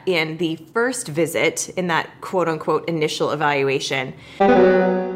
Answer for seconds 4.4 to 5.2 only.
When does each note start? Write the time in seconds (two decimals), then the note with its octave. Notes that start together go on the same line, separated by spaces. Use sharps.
4.41 G3
4.48 B3
4.56 F#3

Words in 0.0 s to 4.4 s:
in the first visit, in that quote unquote initial evaluation,